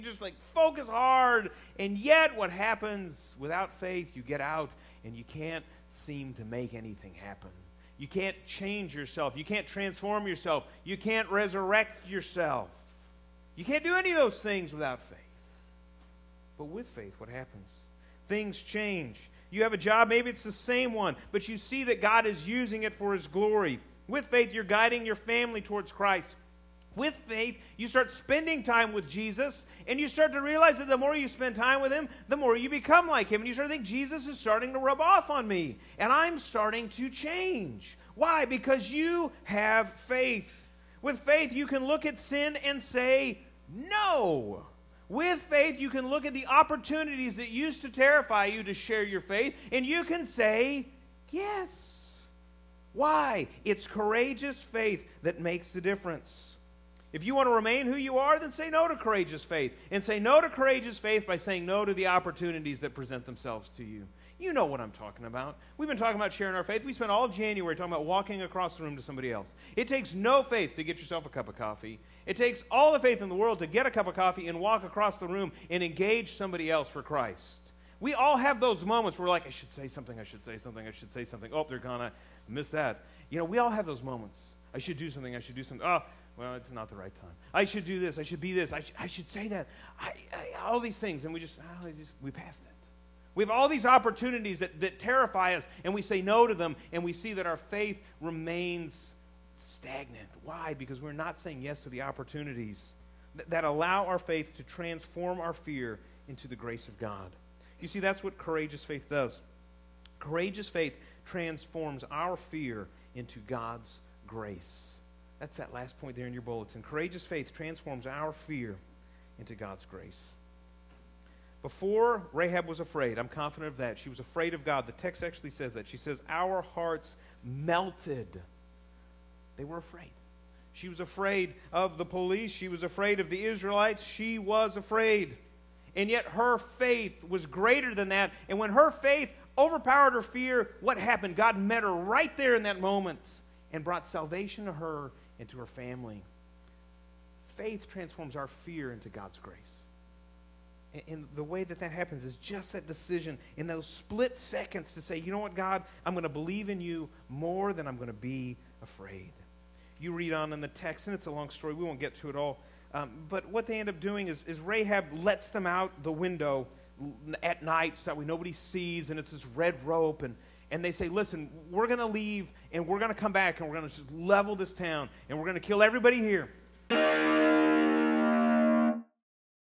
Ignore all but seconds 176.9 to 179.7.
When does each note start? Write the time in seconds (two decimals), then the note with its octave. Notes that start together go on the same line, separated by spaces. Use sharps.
176.91 A#3 D#4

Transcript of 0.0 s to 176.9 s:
just like focus hard. And yet, what happens without faith, you get out and you can't seem to make anything happen. You can't change yourself. You can't transform yourself. You can't resurrect yourself. You can't do any of those things without faith. But with faith, what happens? Things change. You have a job, maybe it's the same one, but you see that God is using it for His glory. With faith, you're guiding your family towards Christ. With faith, you start spending time with Jesus, and you start to realize that the more you spend time with Him, the more you become like Him. And you start to think, Jesus is starting to rub off on me, and I'm starting to change. Why? Because you have faith. With faith, you can look at sin and say, No. With faith, you can look at the opportunities that used to terrify you to share your faith, and you can say, Yes. Why? It's courageous faith that makes the difference. If you want to remain who you are, then say no to courageous faith. And say no to courageous faith by saying no to the opportunities that present themselves to you. You know what I'm talking about. We've been talking about sharing our faith. We spent all January talking about walking across the room to somebody else. It takes no faith to get yourself a cup of coffee. It takes all the faith in the world to get a cup of coffee and walk across the room and engage somebody else for Christ. We all have those moments where we're like, I should say something, I should say something, I should say something. Oh, they're gone. I missed that. You know, we all have those moments. I should do something, I should do something. Oh, well, it's not the right time. I should do this. I should be this. I, sh- I should say that. I, I, all these things. And we just, oh, just, we passed it. We have all these opportunities that, that terrify us, and we say no to them, and we see that our faith remains stagnant. Why? Because we're not saying yes to the opportunities that, that allow our faith to transform our fear into the grace of God. You see, that's what courageous faith does. Courageous faith transforms our fear into God's grace. That's that last point there in your bulletin. Courageous faith transforms our fear into God's grace. Before Rahab was afraid, I'm confident of that. She was afraid of God. The text actually says that. She says, Our hearts melted. They were afraid. She was afraid of the police. She was afraid of the Israelites. She was afraid. And yet her faith was greater than that. And when her faith overpowered her fear, what happened? God met her right there in that moment and brought salvation to her and to her family. Faith transforms our fear into God's grace. And the way that that happens is just that decision in those split seconds to say, you know what, God, I'm going to believe in you more than I'm going to be afraid. You read on in the text, and it's a long story. We won't get to it all. Um, but what they end up doing is, is Rahab lets them out the window at night so that way nobody sees, and it's this red rope. And, and they say, listen, we're going to leave, and we're going to come back, and we're going to just level this town, and we're going to kill everybody here.